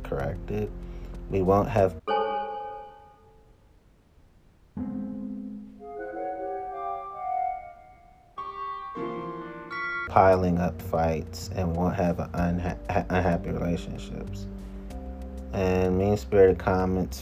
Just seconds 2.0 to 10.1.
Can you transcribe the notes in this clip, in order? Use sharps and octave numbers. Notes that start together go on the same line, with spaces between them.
A4 C5 C#5 G#5 A5
G#3 B3 C4
G#4 F5
E4 C5 F#5 F#6
A#4 C#5 F5 F#5
G4 C#5 F#5
F5 G5 D6
D#5 F5 F#5
G4 C#6
E3 F3 A#3 C6
D4
C#6 F6 B6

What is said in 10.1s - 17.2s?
piling up fights and we won't have unha- unhappy relationships. And mean spirited comments